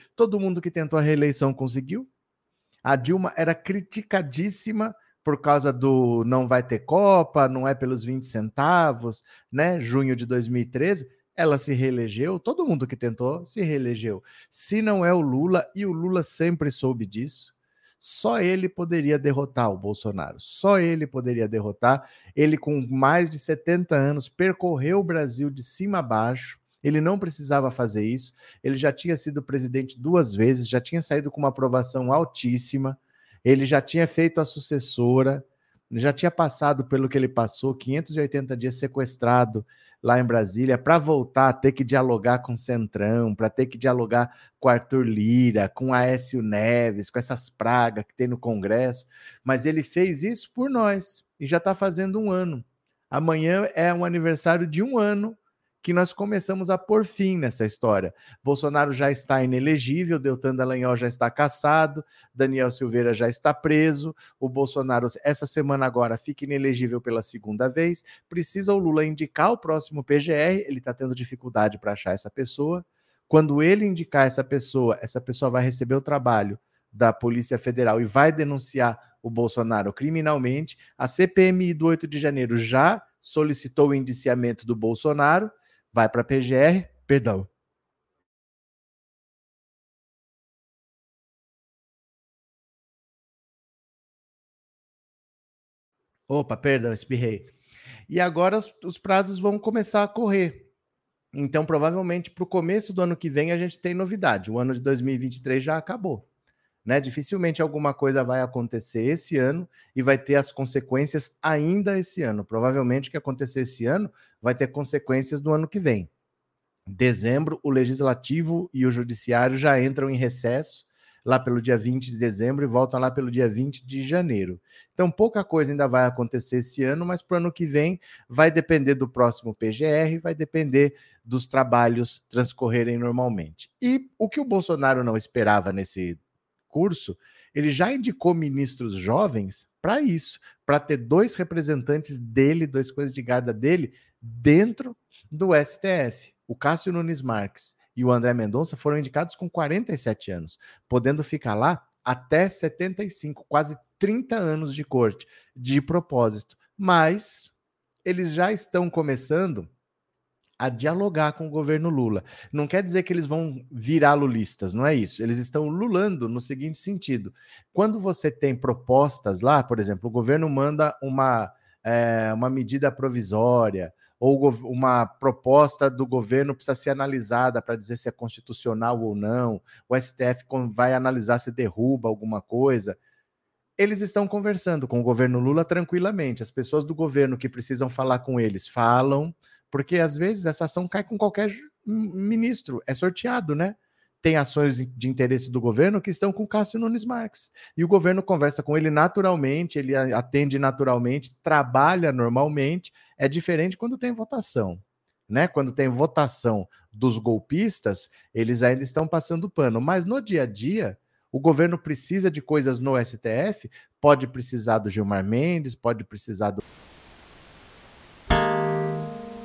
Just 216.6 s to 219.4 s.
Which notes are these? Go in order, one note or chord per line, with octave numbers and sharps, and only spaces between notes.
D#3 G#3 A#3 G4 A4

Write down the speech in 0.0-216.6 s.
Todo mundo que tentou a reeleição conseguiu. A Dilma era criticadíssima por causa do não vai ter Copa, não é pelos 20 centavos, né? Junho de 2013, ela se reelegeu, todo mundo que tentou se reelegeu. Se não é o Lula, e o Lula sempre soube disso, só ele poderia derrotar o Bolsonaro. Só ele poderia derrotar. Ele, com mais de 70 anos, percorreu o Brasil de cima a baixo. Ele não precisava fazer isso. Ele já tinha sido presidente duas vezes, já tinha saído com uma aprovação altíssima. Ele já tinha feito a sucessora, já tinha passado pelo que ele passou 580 dias sequestrado lá em Brasília para voltar a ter que dialogar com o Centrão, para ter que dialogar com Arthur Lira, com Aécio Neves, com essas pragas que tem no Congresso. Mas ele fez isso por nós e já está fazendo um ano. Amanhã é um aniversário de um ano que nós começamos a pôr fim nessa história. Bolsonaro já está inelegível, Deltan Dallagnol já está caçado, Daniel Silveira já está preso, o Bolsonaro essa semana agora fica inelegível pela segunda vez, precisa o Lula indicar o próximo PGR, ele está tendo dificuldade para achar essa pessoa. Quando ele indicar essa pessoa, essa pessoa vai receber o trabalho da Polícia Federal e vai denunciar o Bolsonaro criminalmente. A CPMI do 8 de janeiro já solicitou o indiciamento do Bolsonaro vai para a PGR, perdão. Opa, perdão, espirrei. E agora os, os prazos vão começar a correr. Então, provavelmente, para o começo do ano que vem, a gente tem novidade. O ano de 2023 já acabou. Né? Dificilmente alguma coisa vai acontecer esse ano e vai ter as consequências ainda esse ano. Provavelmente o que acontecer esse ano vai ter consequências do ano que vem dezembro, o legislativo e o judiciário já entram em recesso lá pelo dia 20 de dezembro e voltam lá pelo dia 20 de janeiro. Então, pouca coisa ainda vai acontecer esse ano, mas para o ano que vem vai depender do próximo PGR, vai depender dos trabalhos transcorrerem normalmente. E o que o Bolsonaro não esperava nesse curso, ele já indicou ministros jovens para isso, para ter dois representantes dele, dois coisas de guarda dele, dentro do STF. O Cássio Nunes Marques e o André Mendonça foram indicados com 47 anos, podendo ficar lá até 75, quase 30 anos de corte, de propósito. Mas eles já estão começando a dialogar com o governo Lula. Não quer dizer que eles vão virar lulistas, não é isso. Eles estão lulando no seguinte sentido: quando você tem propostas lá, por exemplo, o governo manda uma, é, uma medida provisória ou uma proposta do governo precisa ser analisada para dizer se é constitucional ou não, o STF vai analisar se derruba alguma coisa. Eles estão conversando com o governo Lula tranquilamente. As pessoas do governo que precisam falar com eles falam, porque às vezes essa ação cai com qualquer ministro, é sorteado, né? tem ações de interesse do governo que estão com Cássio Nunes Marques. E o governo conversa com ele naturalmente, ele atende naturalmente, trabalha normalmente. É diferente quando tem votação. Né? Quando tem votação dos golpistas, eles ainda estão passando pano. Mas no dia a dia, o governo precisa de coisas no STF, pode precisar do Gilmar Mendes, pode precisar do